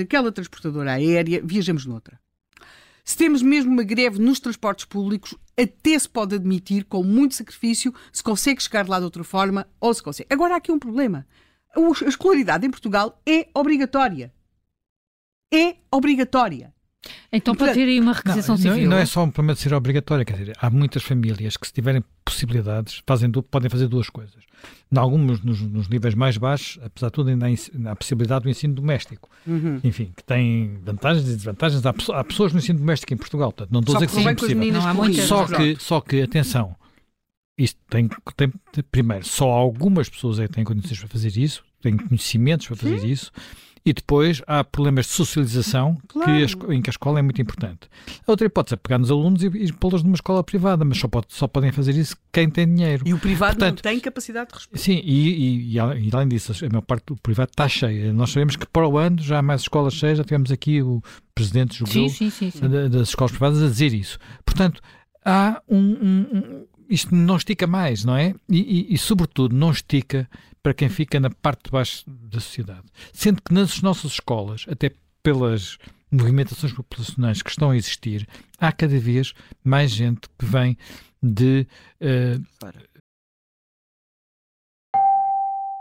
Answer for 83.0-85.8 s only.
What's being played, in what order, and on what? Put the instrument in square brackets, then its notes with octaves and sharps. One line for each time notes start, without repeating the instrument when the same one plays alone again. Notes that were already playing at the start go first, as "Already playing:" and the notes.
[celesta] G5